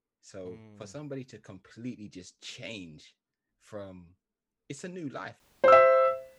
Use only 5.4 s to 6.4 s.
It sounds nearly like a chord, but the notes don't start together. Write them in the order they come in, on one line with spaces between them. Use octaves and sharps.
C5 E6 E5